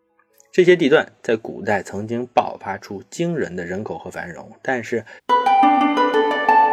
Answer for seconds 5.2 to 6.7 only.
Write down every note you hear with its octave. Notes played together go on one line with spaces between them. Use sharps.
B4
G5
D4
D4
B4
A4
D5
A5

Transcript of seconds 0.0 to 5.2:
这些地段在古代曾经爆发出惊人的人口和繁荣，但是